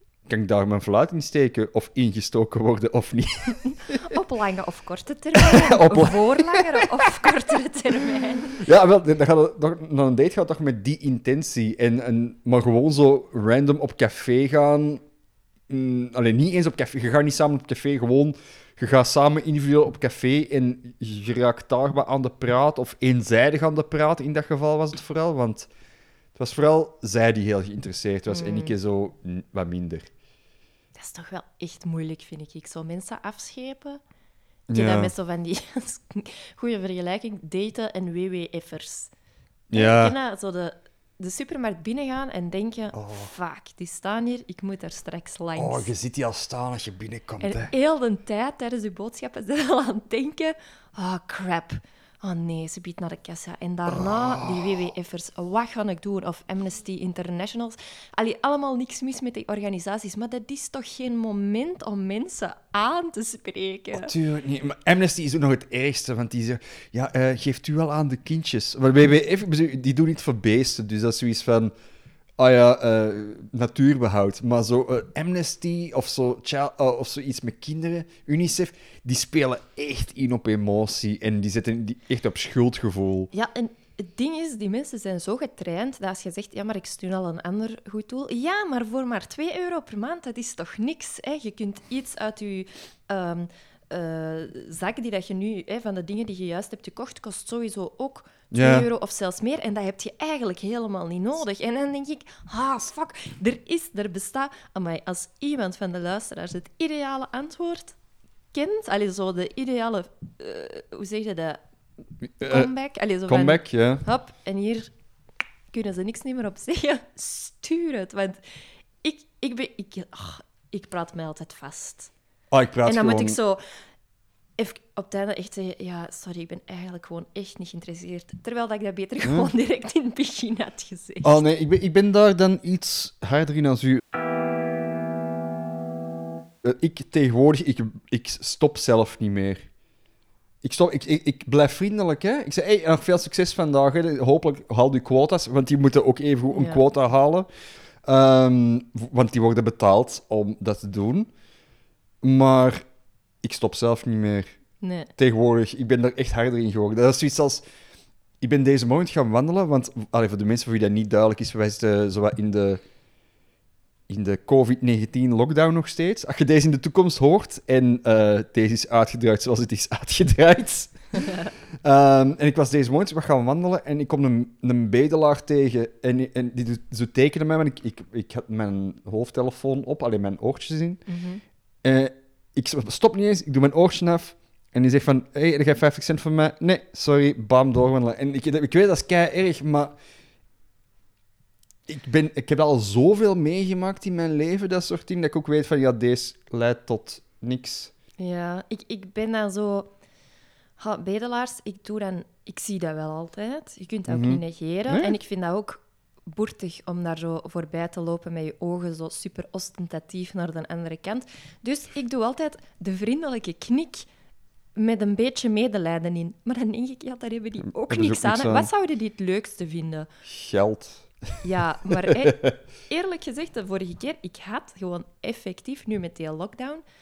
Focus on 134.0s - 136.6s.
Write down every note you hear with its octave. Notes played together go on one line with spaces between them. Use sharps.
E3 A#3 B3 G4 E6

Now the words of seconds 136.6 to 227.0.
Eh, Ik tegenwoordig, ik, ik stop zelf niet meer. Ik, stop, ik, ik, ik blijf vriendelijk, hè. Ik zeg, hey, nog veel succes vandaag. Hè. Hopelijk haal je quota's, want die moeten ook even een Ja. quota halen. Ehm, want die worden betaald om dat te doen. Maar ik stop zelf niet meer. Nee. Tegenwoordig, ik ben er echt harder in geworden. Dat is zoiets als... Ik ben deze morgen gaan wandelen, want allee, voor de mensen voor wie dat niet duidelijk is, wij zitten zo wat in de, in de COVID-19 lockdown nog steeds. Als je deze in de toekomst hoort en eh, deze is uitgedraaid zoals het is uitgedraaid. Ehm, en ik was deze morgen wat gaan wandelen en ik kom een, een bedelaar tegen en, en die doet zo tekenen met me. Ik, ik, ik had mijn hoofdtelefoon op, alleen mijn oortjes in. Eh, ik stop niet eens, ik doe mijn oortje af. En die zegt van, hé, hey, heb jij 50 cent van mij? Nee, sorry, bam, doorwandelen. En ik, ik weet, dat is kei erg, maar... Ik, ben, ik heb al zoveel meegemaakt in mijn leven, dat soort dingen, dat ik ook weet van, ja, deze leidt tot niks. Ja, ik, ik ben dan zo... Ha, bedelaars, ik, doe dan, ik zie dat wel altijd. Je kunt dat Mhm. ook niet negeren. Nee. En ik vind dat ook boertig om daar zo voorbij te lopen met je ogen zo super ostentatief naar de andere kant. Dus ik doe altijd de vriendelijke knik met een beetje medelijden in. Maar dan denk ik, ja, daar hebben die ook niks ook aan. niks hè. aan. Wat zouden die het leukste vinden? Geld. Ja, maar eerlijk gezegd, de vorige keer, ik had gewoon effectief, nu met die lockdown,